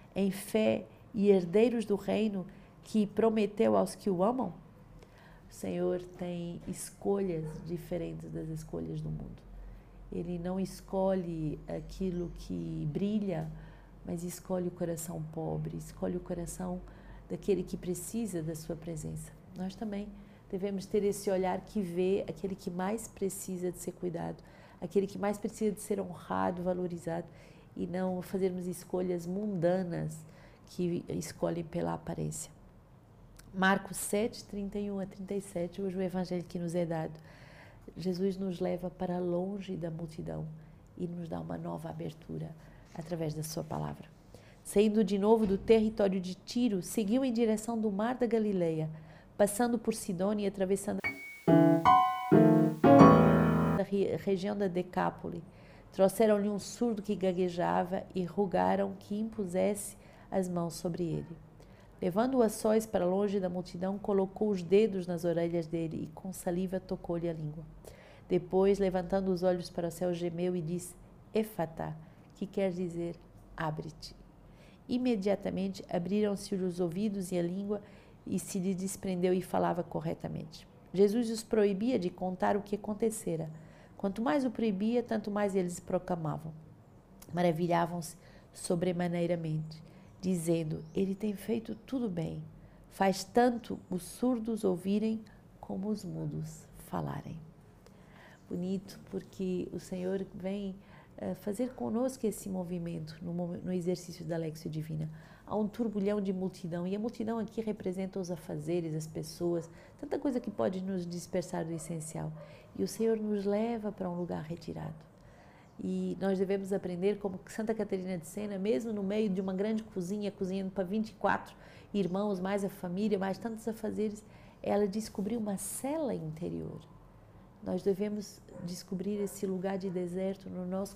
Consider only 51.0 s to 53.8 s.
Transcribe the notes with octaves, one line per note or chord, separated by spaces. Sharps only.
C#7
D3 E3
F#5 B5 C6
D#3 F3 A3
A#2 D#3 C#4 C#5
E1 A1 B4 C#5 C#6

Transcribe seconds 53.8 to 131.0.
a região da Decápole. Trouxeram-lhe um surdo que gaguejava e rogaram que impusesse as mãos sobre ele. Levando-o a sós para longe da multidão, colocou os dedos nas orelhas dele e com saliva tocou-lhe a língua. Depois, levantando os olhos para o céu, gemeu e disse: Efatá, que quer dizer abre-te. Imediatamente abriram-se os ouvidos e a língua e se lhe desprendeu e falava corretamente. Jesus os proibia de contar o que acontecera. Quanto mais o proibia, tanto mais eles proclamavam. Maravilhavam-se sobremaneiramente, dizendo: Ele tem feito tudo bem. Faz tanto os surdos ouvirem como os mudos falarem. Bonito, porque o Senhor vem fazer conosco esse movimento no, exercício da Lexio Divina há um turbulhão de multidão, e a multidão aqui representa os afazeres, as pessoas, tanta coisa que pode nos dispersar do essencial. E o Senhor nos leva para um lugar retirado. E nós devemos aprender como Santa Catarina de Sena, mesmo no meio de uma grande cozinha, cozinhando para 24 irmãos, mais a família, mais tantos afazeres, ela descobriu uma cela interior. Nós devemos descobrir esse lugar de deserto no nosso